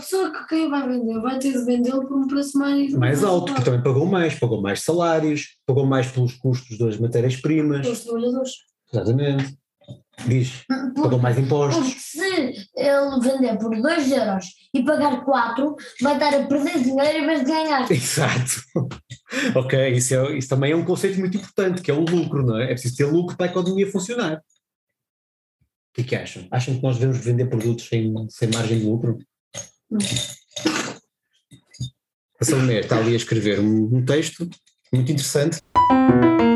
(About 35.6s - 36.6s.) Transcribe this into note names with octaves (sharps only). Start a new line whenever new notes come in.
B5
C4
B2
E4
A#3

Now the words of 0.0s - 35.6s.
pessoa que quem vai vender vai ter de vendê-lo por um preço mais, Mais alto, que elevado. também pagou mais, pagou mais salários, pagou mais pelos custos das matérias-primas. Pelos trabalhadores. Exatamente. Diz, pagou Porque, mais porque impostos. se ele vender por 2 euros e pagar 4, vai estar a perder dinheiro em vez de ganhar. Exato. ok, isso, é- isso também é um conceito muito importante, que é o lucro, não é? É preciso ter lucro para a economia funcionar. O que é que acham? Acham que nós devemos vender produtos sem, sem margem de lucro? Não. A Salomé está ali a escrever um, um texto muito interessante,